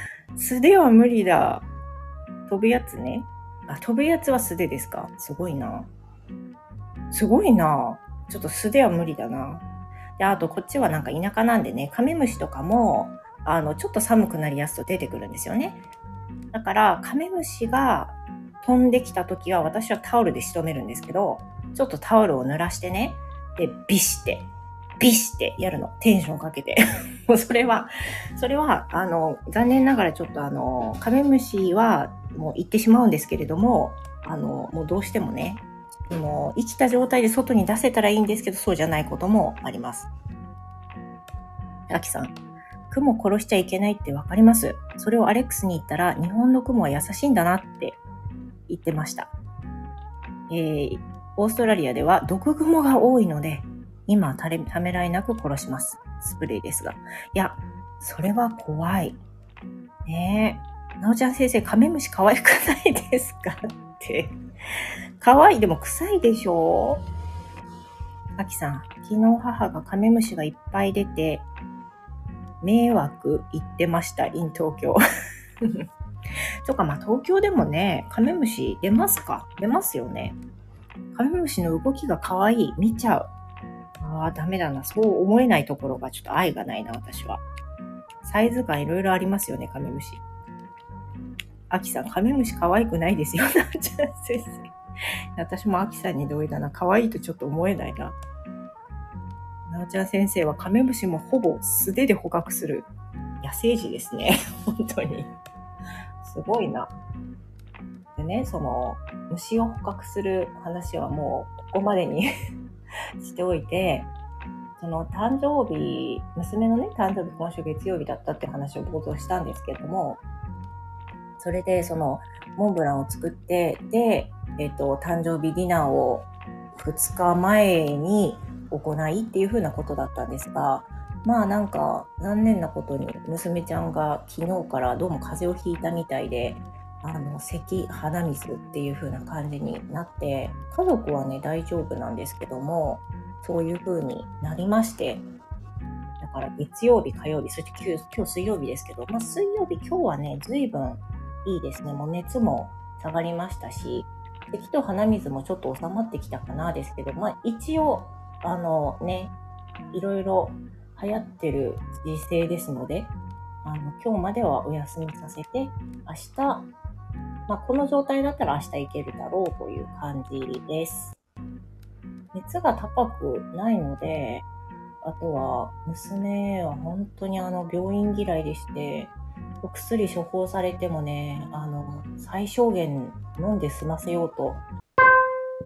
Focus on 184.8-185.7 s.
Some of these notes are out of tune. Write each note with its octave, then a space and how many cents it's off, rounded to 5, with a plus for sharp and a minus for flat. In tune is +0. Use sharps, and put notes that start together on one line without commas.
C5 -20